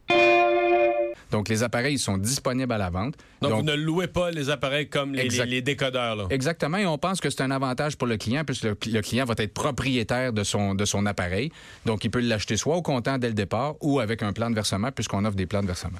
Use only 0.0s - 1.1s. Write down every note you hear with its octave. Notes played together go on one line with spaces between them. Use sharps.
F4 D5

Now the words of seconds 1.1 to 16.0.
Donc, les appareils ils sont disponibles à la vente. Donc, donc vous ne louez pas les appareils comme les, les, décodeurs. Là. Exactement. Et on pense que c'est un avantage pour le client, puisque le, le client va être propriétaire de son, de son appareil. Donc, il peut l'acheter soit au comptant dès le départ ou avec un plan de versement, puisqu'on offre des plans de versement.